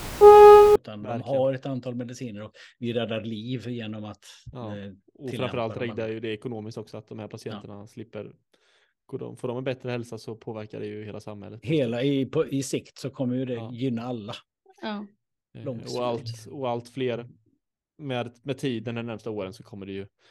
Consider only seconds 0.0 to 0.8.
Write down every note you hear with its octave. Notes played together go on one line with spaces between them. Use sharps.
G#4